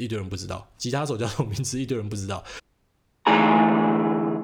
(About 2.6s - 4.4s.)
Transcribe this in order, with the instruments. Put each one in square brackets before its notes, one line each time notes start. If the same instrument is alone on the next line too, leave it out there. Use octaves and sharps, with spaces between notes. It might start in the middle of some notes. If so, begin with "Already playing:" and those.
[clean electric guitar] D2 E3 G#3 A3 G#4 A#5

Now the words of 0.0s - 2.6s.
一堆人不知道。吉他手叫什么名字？一堆人不知道。